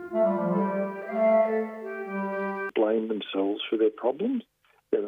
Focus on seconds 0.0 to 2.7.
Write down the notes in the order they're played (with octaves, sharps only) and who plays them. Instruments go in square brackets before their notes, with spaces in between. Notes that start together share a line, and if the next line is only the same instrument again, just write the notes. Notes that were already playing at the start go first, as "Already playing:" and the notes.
Already playing: [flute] F4
[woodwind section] A3
G3
F3
[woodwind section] G3 [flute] A4
[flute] G4
E5
[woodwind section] A3 [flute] F5
[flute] F5
E5
A4
G4
[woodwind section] G3 [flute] G4
[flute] G4
G4